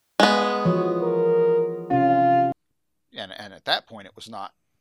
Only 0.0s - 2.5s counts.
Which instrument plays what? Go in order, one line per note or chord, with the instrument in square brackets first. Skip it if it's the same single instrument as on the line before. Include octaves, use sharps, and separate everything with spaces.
[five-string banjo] G#3 B3
[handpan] E3 F3 C#5 [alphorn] F#4
[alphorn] A#4
[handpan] C3 C#4 [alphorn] F4